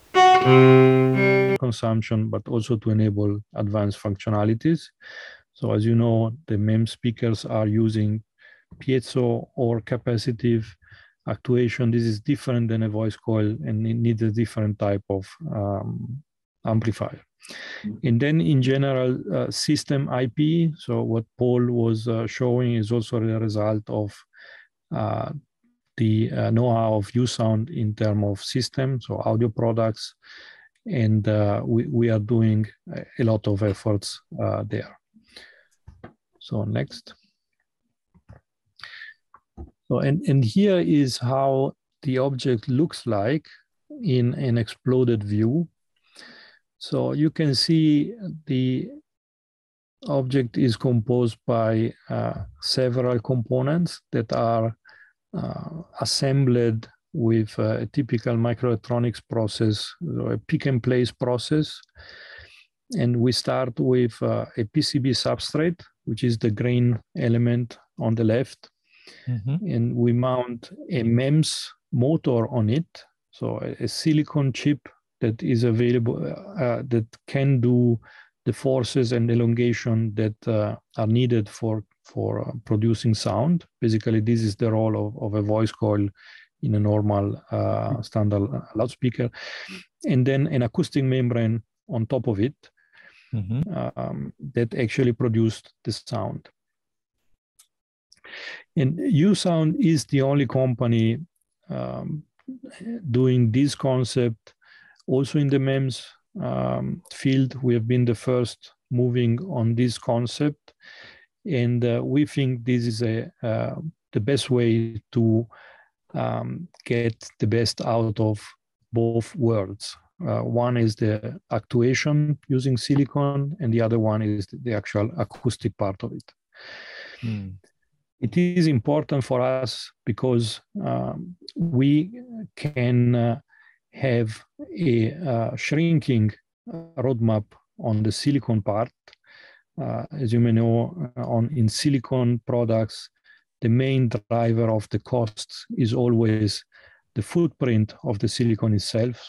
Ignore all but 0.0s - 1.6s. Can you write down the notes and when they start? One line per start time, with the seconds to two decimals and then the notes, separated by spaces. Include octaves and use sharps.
0.15 F#4
0.45 C3
1.14 G3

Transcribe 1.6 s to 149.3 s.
consumption, but also to enable advanced functionalities. So as you know, the MEM speakers are using piezo or capacitive actuation. This is different than a voice coil and it needs a different type of um, amplifier. And then in general, uh, system IP, so what Paul was uh, showing is also the result of uh, the uh, know-how of USound in terms of systems or audio products, and uh, we, we are doing a lot of efforts uh, there. So next. So and, and here is how the object looks like in an exploded view. So you can see the object is composed by uh, several components that are uh, assembled with a typical microelectronics process, a pick and place process. And we start with uh, a PCB substrate, which is the green element on the left. Mm-hmm. And we mount a MEMS motor on it. So a, a silicon chip that is available uh, that can do the forces and elongation that uh, are needed for for uh, producing sound. Basically, this is the role of, of a voice coil in a normal uh, standard loudspeaker, and then an acoustic membrane on top of it mm-hmm. um, that actually produced the sound. And USound is the only company um, doing this concept also in the MEMS um, field. We have been the first moving on this concept and uh, we think this is a uh, the best way to um, get the best out of both worlds. Uh, one is the actuation using silicon, and the other one is the actual acoustic part of it. Hmm. It is important for us because um, we can uh, have a uh, shrinking roadmap on the silicon part uh, as you may know, uh, on in silicon products, the main driver of the costs is always the footprint of the silicon itself.